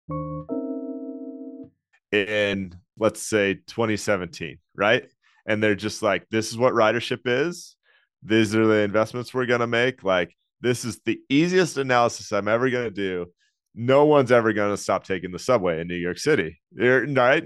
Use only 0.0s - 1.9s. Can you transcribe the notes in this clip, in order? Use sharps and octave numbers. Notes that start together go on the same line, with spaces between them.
D#2 D#3 D4 C5 C#6
C4 C#4 D#4 A#4 E5